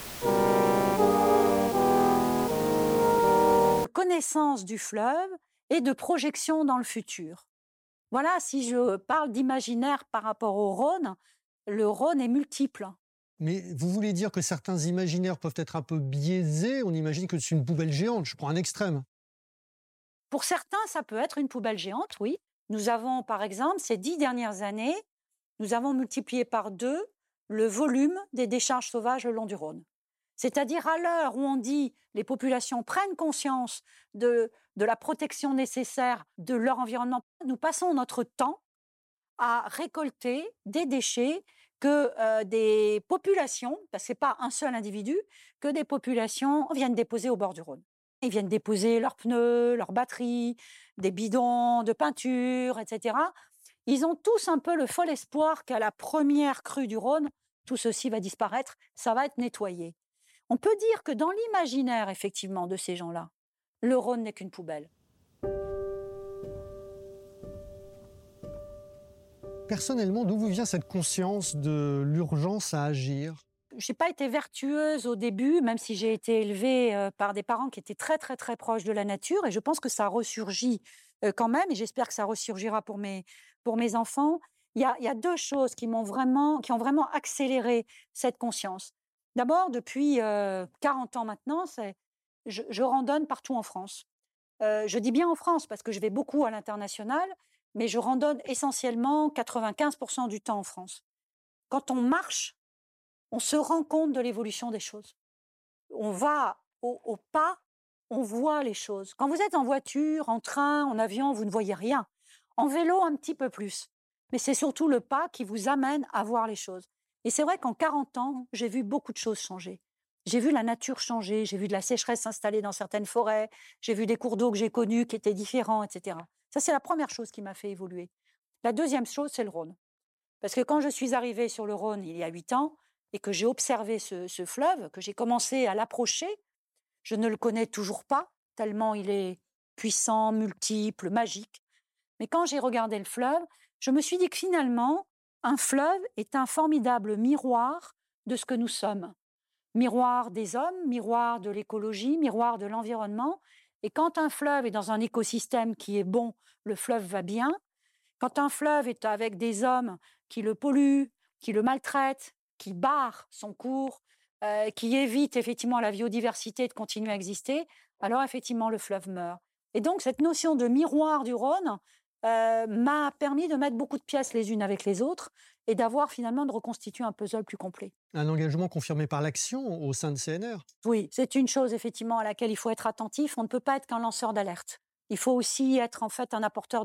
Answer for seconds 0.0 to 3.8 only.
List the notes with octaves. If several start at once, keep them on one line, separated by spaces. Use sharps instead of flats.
C#2 B2 G3 A#4
G2 G3 A#3 G#4
E2 B2 G#3 B3 G4
A#1 G#2 D#3 A#3 A#4
D#2 D#3 G3 B3